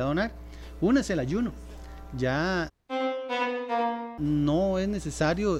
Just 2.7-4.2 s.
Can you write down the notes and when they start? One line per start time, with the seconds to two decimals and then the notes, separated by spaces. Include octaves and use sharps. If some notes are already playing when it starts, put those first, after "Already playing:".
2.90 C4
3.30 B3
3.68 A#3